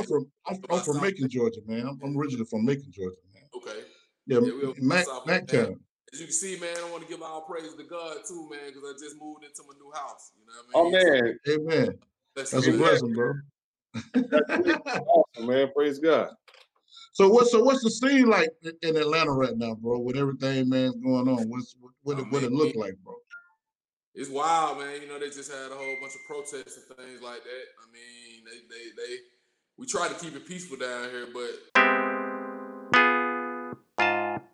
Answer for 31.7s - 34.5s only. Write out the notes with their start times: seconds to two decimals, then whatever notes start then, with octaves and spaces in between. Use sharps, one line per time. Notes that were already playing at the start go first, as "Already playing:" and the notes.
31.75 G#3 B3 C4 G4 E5
32.94 B3 F4 G#4
33.98 G#2 F4 D#5 A5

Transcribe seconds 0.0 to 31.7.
I'm from I'm, I'm from Macon, Georgia, man. I'm, I'm originally from Macon, Georgia, man. Okay. Yeah, Yeah, we over Mac, south, As you can see, man, I want to give all praise to God too, man, because I just moved into my new house. You know what I mean? Oh man, Amen. That's, That's a blessing, bro. awesome, man. Praise God. So what's so what's the scene like in- Atlanta right now, bro? With everything man's going on, what's what what, it, what it look like, bro? It's wild, man. You know, they just had a whole bunch of protests and things like that. I mean, they they they we try to keep it peaceful down here, but